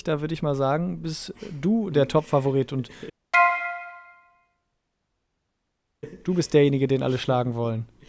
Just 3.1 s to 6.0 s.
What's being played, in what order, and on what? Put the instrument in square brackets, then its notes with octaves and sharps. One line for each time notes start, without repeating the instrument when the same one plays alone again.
[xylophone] F5 C6 F6 B6 C7 D#7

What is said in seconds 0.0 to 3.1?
Da würde ich mal sagen, bist du der Top-Favorit und